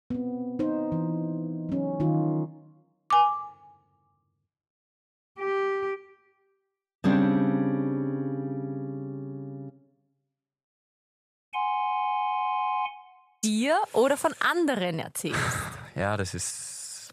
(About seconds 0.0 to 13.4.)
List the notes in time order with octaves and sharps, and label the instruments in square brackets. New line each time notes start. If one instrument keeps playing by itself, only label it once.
[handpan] B3 C4
D#4 C5
E3
F#3 C#4
D#3 D#4 F4
[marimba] G#5 D6
[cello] G4
[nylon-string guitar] C#3 G3 C4 D4
[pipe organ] F#5 G#5 C6